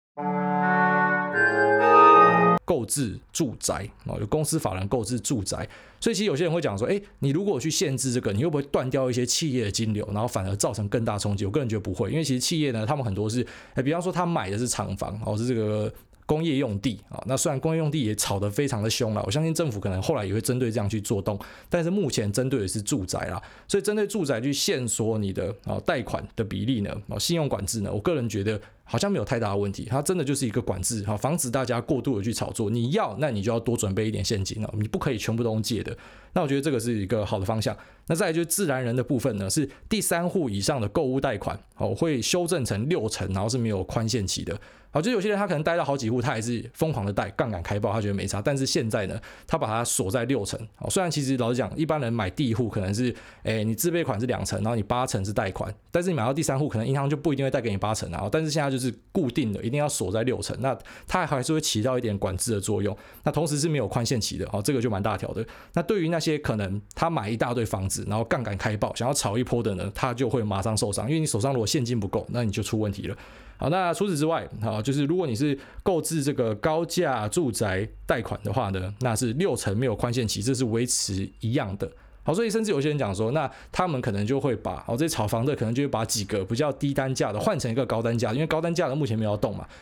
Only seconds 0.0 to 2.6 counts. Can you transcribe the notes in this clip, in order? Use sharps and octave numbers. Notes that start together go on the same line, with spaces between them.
D3 F#3
F#4
A2 F4 G#4 G6
D#4 A#4 A5 D#6
A#2 F3 D#5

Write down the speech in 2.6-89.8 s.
购置住宅啊，有公司法人购置住宅，所以其实有些人会讲说，诶，你如果去限制这个，你会不会断掉一些企业的金流，然后反而造成更大冲击？我个人觉得不会，因为其实企业呢，他们很多是，诶，比方说他买的是厂房，哦，是这个。工业用地啊，那虽然工业用地也炒得非常的凶了，我相信政府可能后来也会针对这样去做动，但是目前针对的是住宅啦，所以针对住宅去限缩你的啊贷款的比例呢，啊信用管制呢，我个人觉得好像没有太大的问题，它真的就是一个管制哈，防止大家过度的去炒作，你要那你就要多准备一点现金了，你不可以全部都借的，那我觉得这个是一个好的方向。那再来就是自然人的部分呢，是第三户以上的购物贷款哦会修正成六成，然后是没有宽限期的。好，就有些人他可能贷到好几户，他还是疯狂的贷，杠杆开爆，他觉得没差。但是现在呢，他把它锁在六成。好，虽然其实老实讲，一般人买第一户可能是，诶，你自备款是两成，然后你八成是贷款。但是你买到第三户，可能银行就不一定会贷给你八成啊。但是现在就是固定的，一定要锁在六成。那它还是会起到一点管制的作用。那同时是没有宽限期的，好，这个就蛮大条的。那对于那些可能他买一大堆房子，然后杠杆开爆，想要炒一波的呢，他就会马上受伤，因为你手上如果现金不够，那你就出问题了。好，那除此之外，好，就是如果你是购置这个高价住宅贷款的话呢，那是六成没有宽限期，这是维持一样的。好，所以甚至有些人讲说，那他们可能就会把哦，这些炒房的可能就会把几个比较低单价的换成一个高单价，因为高单价的目前没有要动嘛。